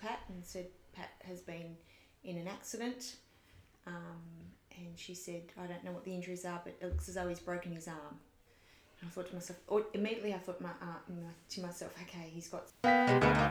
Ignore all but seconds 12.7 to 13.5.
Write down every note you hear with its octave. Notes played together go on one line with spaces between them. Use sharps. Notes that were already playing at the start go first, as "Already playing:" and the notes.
A#3 B3 G5 B6
C3 F3 G#3
D2 G#3 A#3 B3
A#3 D#4